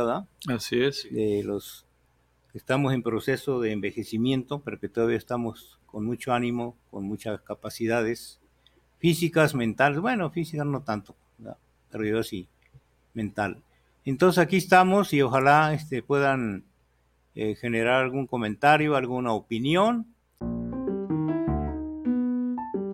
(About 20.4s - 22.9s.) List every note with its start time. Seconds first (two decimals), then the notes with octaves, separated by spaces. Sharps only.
20.41 A#1
20.72 C4
20.87 G3
21.10 D#3
21.28 E4
21.47 D2
21.67 D#4
22.05 B3
22.58 A5
22.74 G3